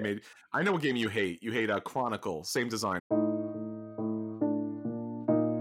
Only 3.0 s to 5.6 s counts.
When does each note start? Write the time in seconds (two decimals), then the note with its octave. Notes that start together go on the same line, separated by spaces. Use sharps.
3.11 A2 D#4
3.54 A2
3.98 A2
4.41 A2 D4
4.85 A#2
5.28 A#2 D#4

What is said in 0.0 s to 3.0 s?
Mage. I know what game you hate. You hate a uh, Chronicle, same designer.